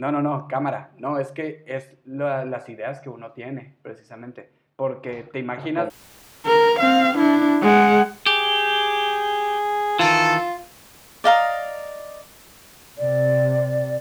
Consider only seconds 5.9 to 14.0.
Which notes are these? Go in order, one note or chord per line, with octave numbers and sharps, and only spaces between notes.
A#4
C4 F5
D4 E4
G#3 F#5
G4 G#4
D#3 E3 F4 A4
D5 D#5 F5 A#5
C3 D5